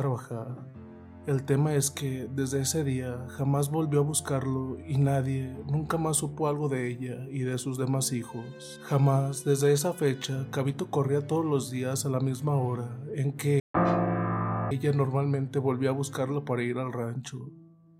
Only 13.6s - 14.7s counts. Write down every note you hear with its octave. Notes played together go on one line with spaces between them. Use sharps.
A1 A2 F3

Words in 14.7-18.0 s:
ella normalmente volvía a buscarlo para ir al rancho.